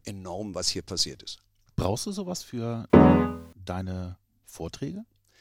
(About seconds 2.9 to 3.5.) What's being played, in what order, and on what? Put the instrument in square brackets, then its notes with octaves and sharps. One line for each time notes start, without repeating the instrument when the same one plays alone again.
[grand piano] E2 D3 F#3 [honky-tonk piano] G#3 B3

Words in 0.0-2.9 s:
enorm, was hier passiert ist. Brauchst du sowas für